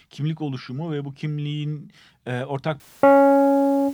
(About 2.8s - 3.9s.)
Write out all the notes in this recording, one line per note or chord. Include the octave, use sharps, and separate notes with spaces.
C#4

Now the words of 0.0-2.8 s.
kimlik oluşumu ve bu kimliğin e, ortak